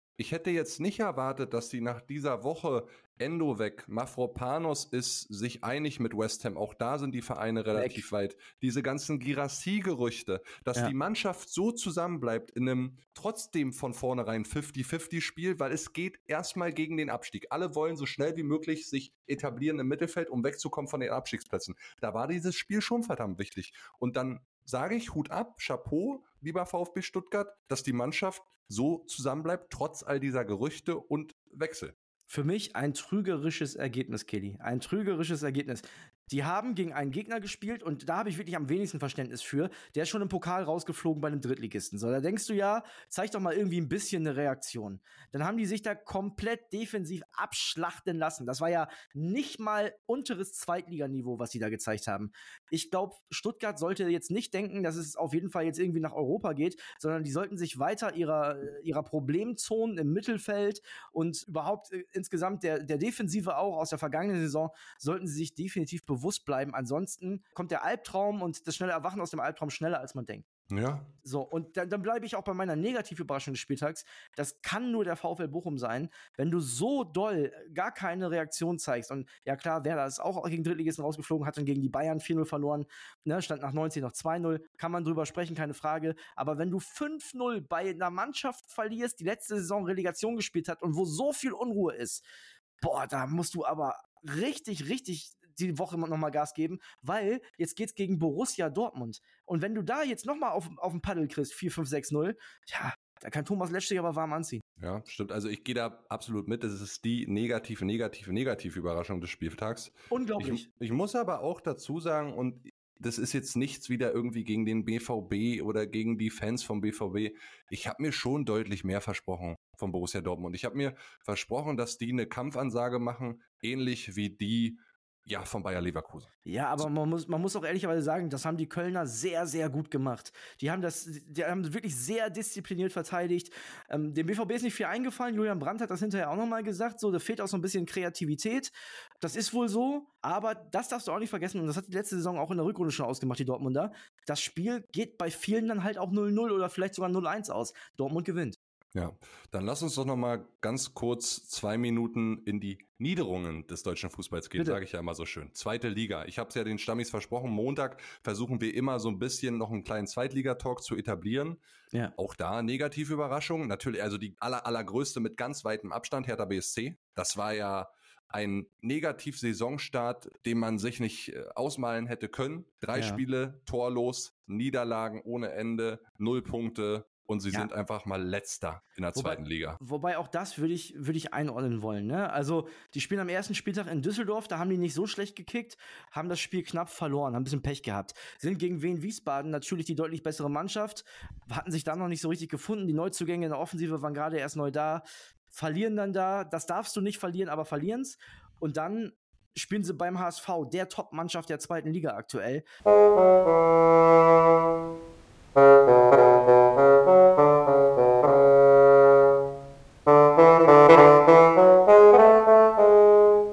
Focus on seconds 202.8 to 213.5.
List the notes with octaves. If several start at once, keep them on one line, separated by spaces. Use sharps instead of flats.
G#3
F#3
E3
C#3
B2
C#3
B2
B2
C#3
F#3
D3
C#3
B2
D3
C#3
D3
E3
E3
D3
E3
D3
E3
F#3
G#3
B3
A3
A3
G#3